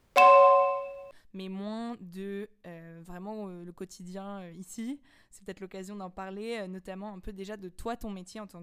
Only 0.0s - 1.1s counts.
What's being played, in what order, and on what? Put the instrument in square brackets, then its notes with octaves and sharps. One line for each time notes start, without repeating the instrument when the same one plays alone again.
[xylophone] C#5 F#5 C6 E7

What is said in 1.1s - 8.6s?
mais moins de euh, vraiment le quotidien ici. C'est peut-être l'occasion d'en parler, notamment un peu déjà de toi, ton métier en tant